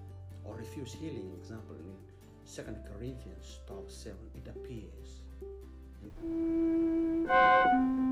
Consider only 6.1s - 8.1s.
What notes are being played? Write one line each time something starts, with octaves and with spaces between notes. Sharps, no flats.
E4
C5 F#5
C4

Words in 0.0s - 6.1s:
or refuse healing, example in 2 Corinthians 12 7, it appears in